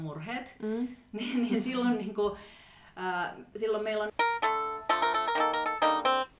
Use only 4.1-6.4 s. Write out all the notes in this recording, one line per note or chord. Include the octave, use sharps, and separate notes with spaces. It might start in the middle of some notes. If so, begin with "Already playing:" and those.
A#4
D3 A3 A4
D3 F3 A3 A4
A#4
A4
A#4
D#3 A#3 A4
A#4
A4
D3 G3 A#3 D#4
C4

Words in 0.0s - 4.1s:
murheet, mm. niin, niin silloin, niin kuin, äh, silloin meillä on